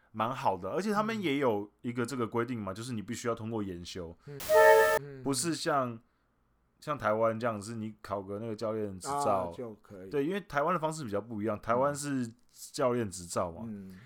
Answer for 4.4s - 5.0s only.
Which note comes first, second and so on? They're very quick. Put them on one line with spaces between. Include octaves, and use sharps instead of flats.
D#5 A4 C#5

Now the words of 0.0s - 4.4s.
蛮好的，而且他们也有一个这个规定嘛，就是你必须要通过研修，